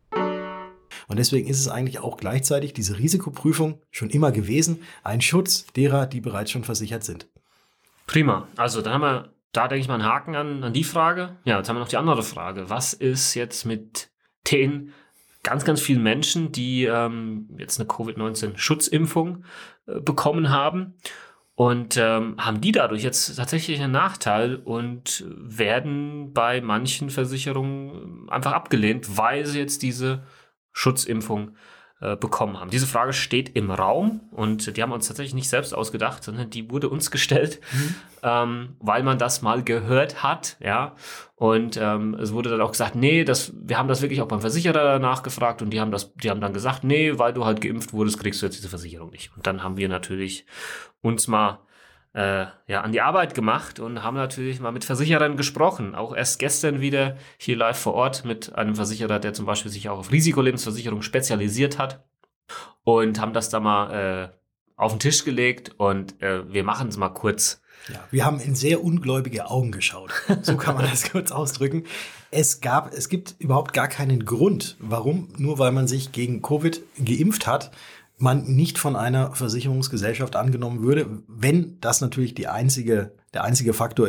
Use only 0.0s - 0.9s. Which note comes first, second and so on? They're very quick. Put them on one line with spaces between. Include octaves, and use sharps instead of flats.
A4 F#3 D4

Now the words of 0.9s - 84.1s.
Und deswegen ist es eigentlich auch gleichzeitig diese Risikoprüfung schon immer gewesen, ein Schutz derer, die bereits schon versichert sind. Prima. Also da haben wir, da denke ich mal einen Haken an, an die Frage. Ja, jetzt haben wir noch die andere Frage. Was ist jetzt mit den ganz, ganz vielen Menschen, die ähm, jetzt eine Covid-19-Schutzimpfung äh, bekommen haben und ähm, haben die dadurch jetzt tatsächlich einen Nachteil und werden bei manchen Versicherungen einfach abgelehnt, weil sie jetzt diese Schutzimpfung äh, bekommen haben. Diese Frage steht im Raum und die haben wir uns tatsächlich nicht selbst ausgedacht, sondern die wurde uns gestellt, mhm. ähm, weil man das mal gehört hat, ja. Und ähm, es wurde dann auch gesagt, nee, das, wir haben das wirklich auch beim Versicherer nachgefragt und die haben das, die haben dann gesagt, nee, weil du halt geimpft wurdest, kriegst du jetzt diese Versicherung nicht. Und dann haben wir natürlich uns mal äh, ja, an die Arbeit gemacht und haben natürlich mal mit Versicherern gesprochen. Auch erst gestern wieder hier live vor Ort mit einem Versicherer, der zum Beispiel sich auch auf Risikolebensversicherung spezialisiert hat und haben das da mal äh, auf den Tisch gelegt und äh, wir machen es mal kurz. Ja, wir haben in sehr ungläubige Augen geschaut. So kann man das kurz ausdrücken. Es gab, es gibt überhaupt gar keinen Grund, warum, nur weil man sich gegen Covid geimpft hat, man nicht von einer Versicherungsgesellschaft angenommen würde, wenn das natürlich die einzige, der einzige Faktor